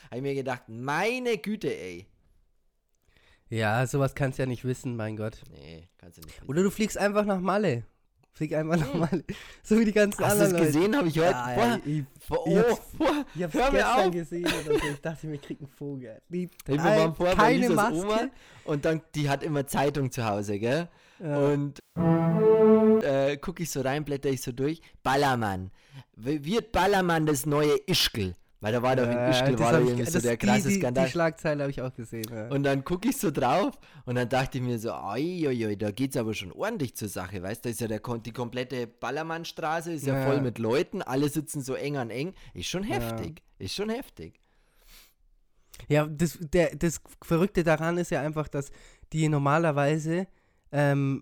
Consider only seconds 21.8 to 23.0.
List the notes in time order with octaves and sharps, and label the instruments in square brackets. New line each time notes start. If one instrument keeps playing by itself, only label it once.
[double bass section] E3
A3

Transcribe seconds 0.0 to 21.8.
Habe ich mir gedacht, meine Güte, ey. Ja, sowas kannst du ja nicht wissen, mein Gott. Nee, kannst du nicht. wissen. Oder du fliegst einfach nach Malle. Flieg einfach nach Malle. So wie die ganzen Hast du anderen es gesehen? Habe ich heute. Ja, boah, ja, ich, vor, ich oh, hab's- boah, ich hab's hör gestern auf. gesehen oder so. Ich dachte mir, ich krieg einen Vogel. Die, Wir waren vorher bei keine Lisas Maske. Oma und dann, die hat immer Zeitung zu Hause, gell? Ja. Und